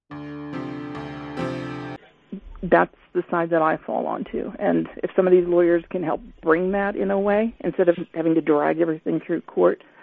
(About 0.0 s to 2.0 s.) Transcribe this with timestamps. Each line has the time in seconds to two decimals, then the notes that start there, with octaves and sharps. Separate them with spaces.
0.11 D2 D3
0.53 C3 F3 C4 G4
0.95 D2
1.37 C3 F3 C4 G4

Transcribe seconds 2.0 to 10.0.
that's the side that I fall onto. And if some of these lawyers can help bring that in a way, instead of having to drag everything through court,